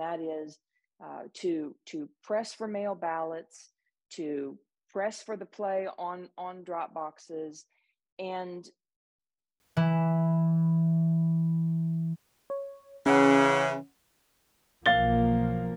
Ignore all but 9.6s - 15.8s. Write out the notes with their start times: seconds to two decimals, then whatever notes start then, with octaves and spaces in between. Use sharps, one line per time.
9.77 E3 E4
12.50 C#5
13.06 C#3 E3 C#4 F#5
14.86 B1 F3 A#3 F5 A6 G7